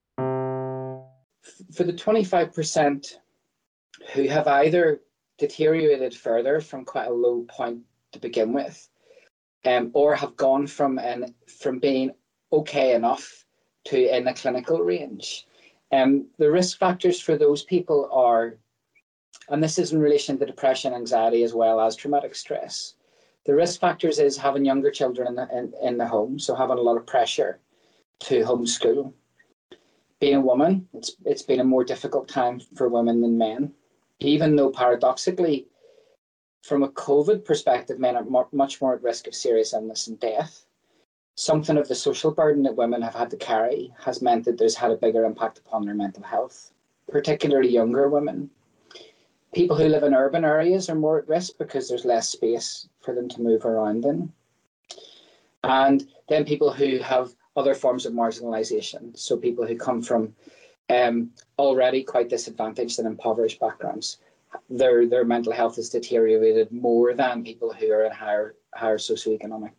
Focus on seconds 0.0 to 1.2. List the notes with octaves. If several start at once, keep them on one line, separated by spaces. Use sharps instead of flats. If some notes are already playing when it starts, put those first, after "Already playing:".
C3